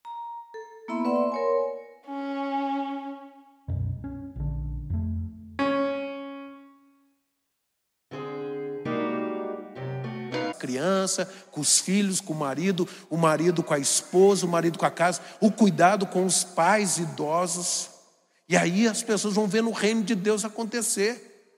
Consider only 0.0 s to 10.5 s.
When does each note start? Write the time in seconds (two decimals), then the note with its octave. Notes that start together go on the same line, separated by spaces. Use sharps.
0.05 A#5
0.54 A4
0.88 A#3 B3 E4 E5 B5 C6
1.05 B4 D5 E5 F#5 C6
1.16 C6
1.32 A#4 C#5 G#5
2.07 C#4
3.68 C2 F#2 B2
4.04 C#4
4.36 A#1 D3
4.90 F2 A3
5.59 C#4
8.11 D3 C4 G#4 C5
8.85 G3 G#3 A#3 D#4 F#4 G4
9.75 F#2 C3 G4
10.04 A3 F#4
10.31 B3 C#4 D#4 E4 B4 F5